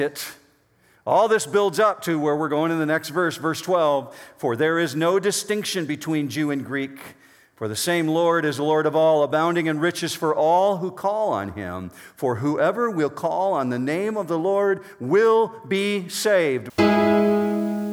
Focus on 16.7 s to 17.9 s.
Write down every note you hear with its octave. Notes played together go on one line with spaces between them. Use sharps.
G#3 E4 G#4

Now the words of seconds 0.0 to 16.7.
it. All this builds up to where we're going in the next verse, verse 12. For there is no distinction between Jew and Greek, for the same Lord is Lord of all, abounding in riches for all who call on him. For whoever will call on the name of the Lord will be saved.